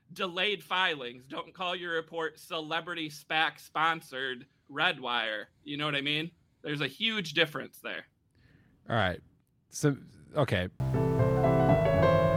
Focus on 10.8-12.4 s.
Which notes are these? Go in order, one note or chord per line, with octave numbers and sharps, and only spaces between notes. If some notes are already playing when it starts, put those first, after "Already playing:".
Already playing: C2
C3 E3 A4
C2 C5
F#5
C3 E3 E5
F#5
G#1 E5
C#5
F#2 E3
C5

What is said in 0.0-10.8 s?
delayed filings. Don't call your report celebrity SPAC sponsored Redwire. You know what I mean? There's a huge difference there. All right. So okay,